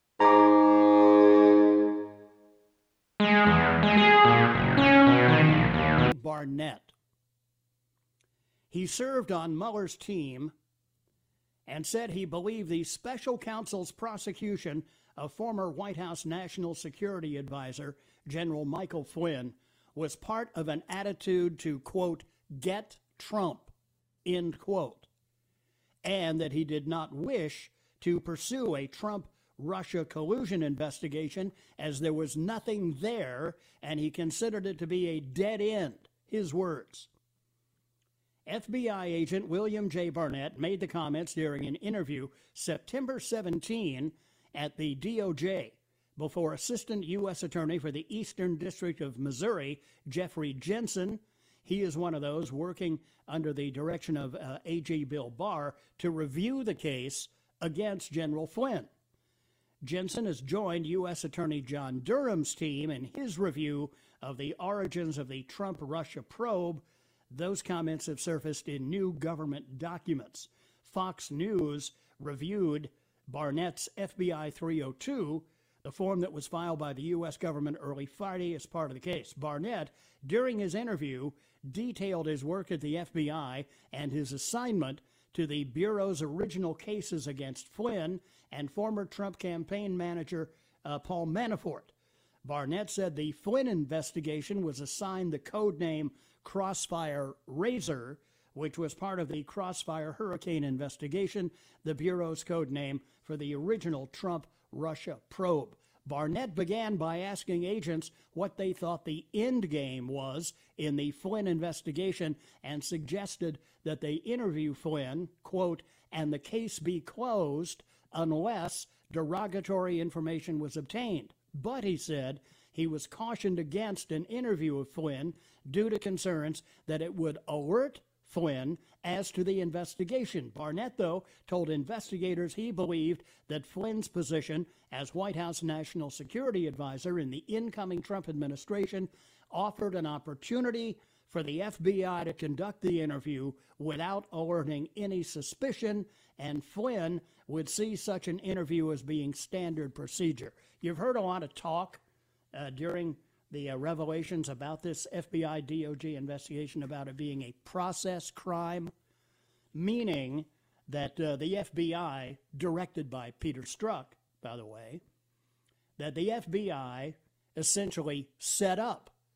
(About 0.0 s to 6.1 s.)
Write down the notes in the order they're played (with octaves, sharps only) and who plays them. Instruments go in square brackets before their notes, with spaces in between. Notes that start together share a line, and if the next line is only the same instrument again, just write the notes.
[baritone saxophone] G#2 [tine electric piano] A#5 D6
[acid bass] G#3
E2
G#3
G#4
A#2
F#1
C#4
B2
D#3
A#1
D#2
B2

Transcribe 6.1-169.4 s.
Barnett. He served on Mueller's team and said he believed the special counsel's prosecution of former White House National Security Advisor General Michael Flynn was part of an attitude to, quote, get Trump, end quote, and that he did not wish to pursue a Trump Russia collusion investigation as there was nothing there and he considered it to be a dead end. His words. FBI agent William J. Barnett made the comments during an interview September 17 at the DOJ before Assistant U.S. Attorney for the Eastern District of Missouri, Jeffrey Jensen. He is one of those working under the direction of uh, AG Bill Barr to review the case against General Flynn. Jensen has joined U.S. Attorney John Durham's team in his review of the origins of the Trump Russia probe. Those comments have surfaced in new government documents. Fox News reviewed Barnett's FBI 302, the form that was filed by the U.S. government early Friday as part of the case. Barnett, during his interview, detailed his work at the FBI and his assignment to the Bureau's original cases against Flynn and former Trump campaign manager uh, Paul Manafort. Barnett said the Flynn investigation was assigned the code name Crossfire Razor, which was part of the Crossfire Hurricane investigation, the Bureau's code name for the original Trump Russia probe. Barnett began by asking agents what they thought the end game was in the Flynn investigation and suggested that they interview Flynn, quote, and the case be closed unless derogatory information was obtained. But, he said, he was cautioned against an interview of Flynn due to concerns that it would alert Flynn as to the investigation. Barnett, though, told investigators he believed that Flynn's position as White House National Security Advisor in the incoming Trump administration offered an opportunity for the FBI to conduct the interview without alerting any suspicion, and Flynn would see such an interview as being standard procedure. You've heard a lot of talk uh, during the uh, revelations about this FBI DOJ investigation about it being a process crime, meaning that uh, the FBI, directed by Peter Strzok, by the way, that the FBI essentially set up